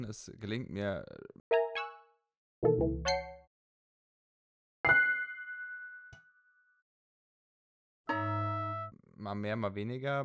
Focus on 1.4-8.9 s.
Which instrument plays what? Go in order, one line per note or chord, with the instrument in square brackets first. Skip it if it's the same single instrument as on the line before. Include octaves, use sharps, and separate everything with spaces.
[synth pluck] A#4 E5 G#5 A#5
G#5 C#6 E6 F#6
B2 D#3 E3 A#3 A4
C#2 E3
C#5 F#5 A5 G6 C7 C#7
[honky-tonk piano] F#6 C7
[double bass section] G#2 [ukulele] D#4 C#5 A#5 [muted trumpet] E5